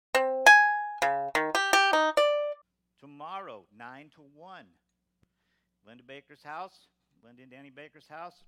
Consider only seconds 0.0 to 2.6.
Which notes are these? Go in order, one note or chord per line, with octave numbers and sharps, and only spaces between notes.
C4
G#5
C#3
D#3
G4
G4
D#4
D5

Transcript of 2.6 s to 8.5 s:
Tomorrow, nine to one. Linda Baker's house. Linda and Danny Baker's house.